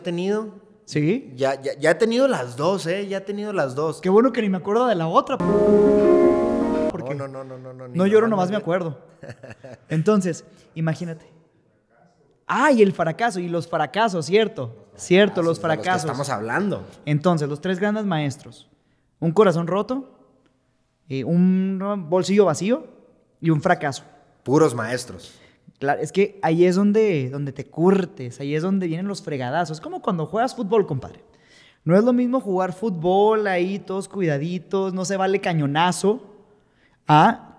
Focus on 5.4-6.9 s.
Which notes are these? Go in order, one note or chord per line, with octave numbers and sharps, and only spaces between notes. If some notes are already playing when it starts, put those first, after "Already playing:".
Already playing: F3 C#4 D#4
G#3
G#3
C#4
F4
C#4
A#3
D#4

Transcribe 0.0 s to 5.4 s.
tenido ¿Sí? Ya, ya, ya he tenido las dos, ¿eh? Ya he tenido las dos. Qué bueno que ni me acuerdo de la otra,